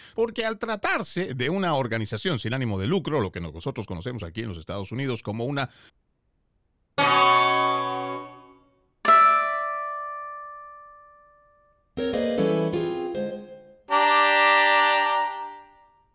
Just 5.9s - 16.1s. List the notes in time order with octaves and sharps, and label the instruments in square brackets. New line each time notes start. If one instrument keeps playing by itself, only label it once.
[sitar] B2 C#4
[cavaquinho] D5 E5
[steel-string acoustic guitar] C4 A#4 C#5
A#3 G#4 B4 C5 D5 D#5
E3 G3 C#4 E4 A4 B4
C4 F4 G4 G#4
D3 G#3 C5
[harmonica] D4 G4 A#5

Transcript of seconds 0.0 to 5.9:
Porque al tratarse de una organización sin ánimo de lucro, lo que nosotros conocemos aquí en los Estados Unidos como una